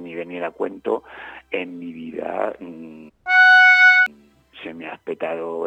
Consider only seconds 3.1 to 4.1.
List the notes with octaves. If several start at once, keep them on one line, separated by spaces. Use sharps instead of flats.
F#5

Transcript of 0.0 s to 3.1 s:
ni venir a cuento en mi vida